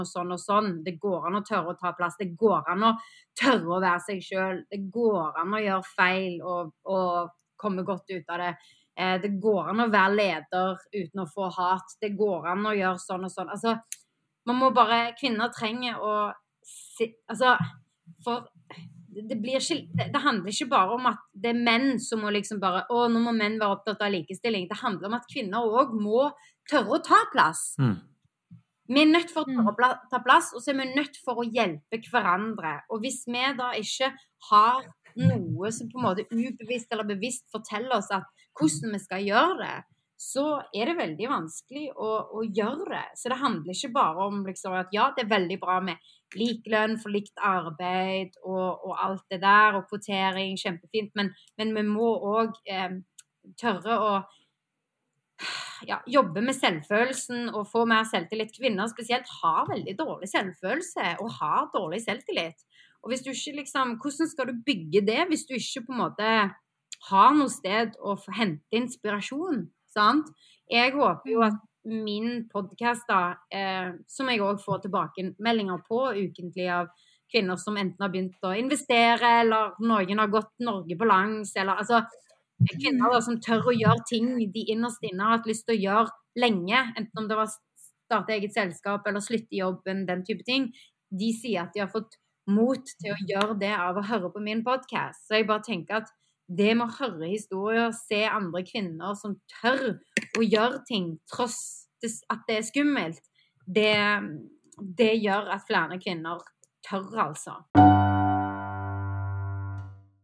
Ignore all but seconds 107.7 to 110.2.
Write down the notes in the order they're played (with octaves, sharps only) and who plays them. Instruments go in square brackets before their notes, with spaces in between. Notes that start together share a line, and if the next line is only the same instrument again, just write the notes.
[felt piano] G2 F#5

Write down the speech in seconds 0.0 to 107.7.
og sånn og sånn. Det går an å tørre å ta plass. Det går an å tørre å være seg sjøl. Det går an å gjøre feil og, og komme godt ut av det. Eh, Det går an å være leder uten å få hat. Det går an å gjøre sånn og sånn. Altså, man må bare Kvinner trenger å si Altså, for det, blir ikke det, handler ikke bare om at det er menn som må liksom bare Å, nå må menn være opptatt av likestilling. Det handler om at kvinner òg må tørre å ta plass. Mm. Vi er nødt for å pla- ta plass, og så er vi nødt for å hjelpe hverandre. Og hvis vi da ikke har noe som på en måte ubevisst eller bevisst forteller oss at hvordan vi skal gjøre det, så er det veldig vanskelig å, å gjøre det. Så det handler ikke bare om liksom, at ja, det er veldig bra med lik lønn for likt arbeid og, og alt det der, og kvotering, kjempefint, men, men vi må òg eh, tørre å ja, jobbe med selvfølelsen og få mer selvtillit. Kvinner spesielt har veldig dårlig selvfølelse og har dårlig selvtillit. Og hvis du ikke liksom, Hvordan skal du bygge det hvis du ikke på en måte har noe sted å hente inspirasjon? Sant? Jeg håper jo at min podkast, eh, som jeg òg får tilbakemeldinger på ukentlig av kvinner som enten har begynt å investere, eller noen har gått Norge på langs, eller altså Kvinner da, som tør å gjøre ting de innerst inne har hatt lyst til å gjøre lenge, enten om det var starte eget selskap eller slutte jobben, den type ting. De sier at de har fått mot til å gjøre det av å høre på min podkast. Så jeg bare tenker at det med å høre historier, se andre kvinner som tør å gjøre ting tross at det er skummelt, det, det gjør at flere kvinner tør, altså.